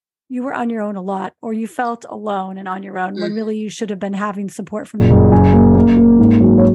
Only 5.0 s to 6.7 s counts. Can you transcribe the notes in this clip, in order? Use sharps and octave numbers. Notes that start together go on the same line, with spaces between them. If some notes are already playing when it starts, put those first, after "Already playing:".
Already playing: F#1 A#2
F#1
F#1 G#5
A#3
A#3
A#3
G#2
F#3
C#5